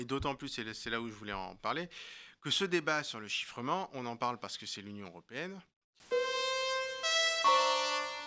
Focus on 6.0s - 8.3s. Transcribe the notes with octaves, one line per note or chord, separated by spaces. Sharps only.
B4 C5
E5
D4 C5 A#5 C#6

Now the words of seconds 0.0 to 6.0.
d'autant plus, et c'est là où je voulais en parler, que ce débat sur le chiffrement, on en parle parce que c'est l'Union européenne.